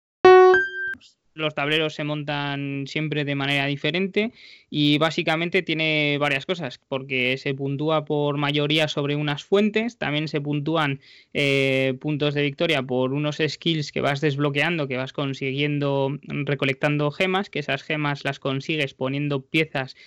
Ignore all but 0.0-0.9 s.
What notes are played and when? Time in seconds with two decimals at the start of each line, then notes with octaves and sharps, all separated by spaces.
0.25 F#4
0.54 G6